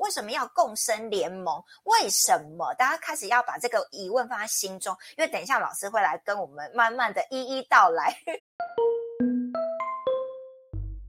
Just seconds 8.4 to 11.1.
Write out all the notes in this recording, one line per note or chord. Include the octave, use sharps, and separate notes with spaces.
F5
A#4
B3
E5
C6
C5
G1